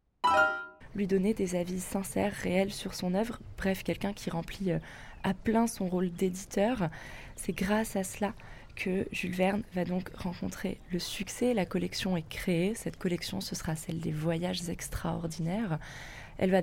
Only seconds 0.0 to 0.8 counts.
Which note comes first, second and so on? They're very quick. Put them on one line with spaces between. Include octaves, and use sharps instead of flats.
B5 E6 G5 D#5 F6